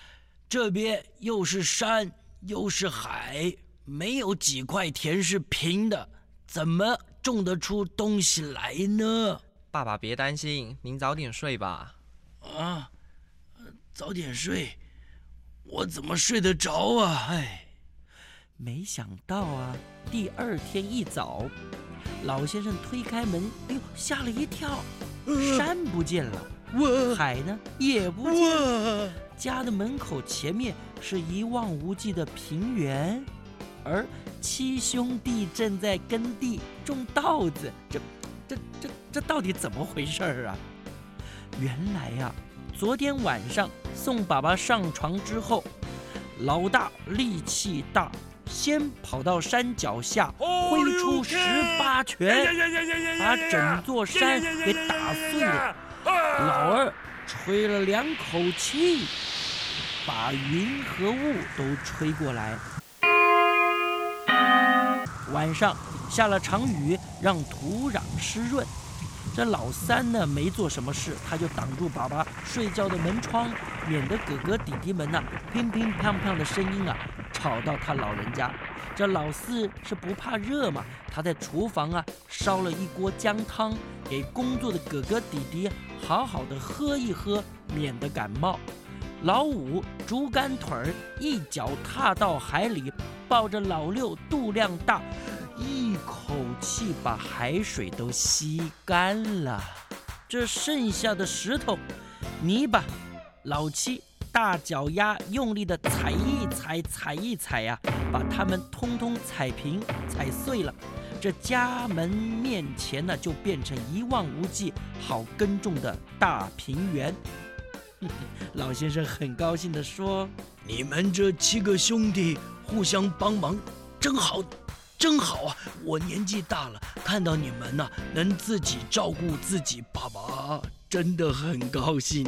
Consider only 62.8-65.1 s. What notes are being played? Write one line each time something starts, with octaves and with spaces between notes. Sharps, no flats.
F4 G#4
G#3 B3 C4 D#5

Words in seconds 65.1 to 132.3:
晚上下了场雨，让土壤湿润。这老三呢，没做什么事，他就挡住爸爸睡觉的门窗，免得哥哥弟弟们呐、乒乒乓乓的声音啊吵到他老人家。这老四是不怕热嘛，他在厨房啊烧了一锅姜汤，给工作的哥哥弟弟好好的喝一喝，免得感冒。老五竹竿腿儿一脚踏到海里，抱着老六肚量大，一口气把海水都吸干了。这剩下的石头、泥巴，老七大脚丫用力的踩一踩，踩一踩呀、把它们通通踩平、踩碎了。这家门面前呢，就变成一望无际、好耕种的大平原。老先生很高兴地说你们这七个兄弟互相帮忙，真好，真好啊！我年纪大了，看到你们呢、能自己照顾自己爸爸，真的很高兴。